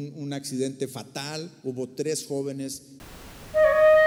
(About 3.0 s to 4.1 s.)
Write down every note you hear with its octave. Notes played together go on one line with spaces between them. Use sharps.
D#5
C#5
D#5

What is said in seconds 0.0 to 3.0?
un, accidente fatal, hubo tres jóvenes